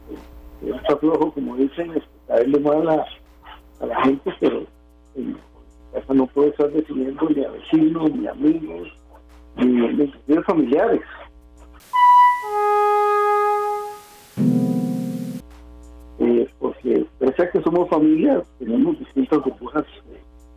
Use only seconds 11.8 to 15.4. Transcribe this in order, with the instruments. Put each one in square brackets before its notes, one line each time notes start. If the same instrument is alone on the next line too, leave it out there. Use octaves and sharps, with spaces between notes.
[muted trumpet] B5
G#4
[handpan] C3 D#3 F3 G#3 A#3 B3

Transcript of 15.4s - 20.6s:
Eh, porque pese a que somos familias, tenemos distintas burbujas eh,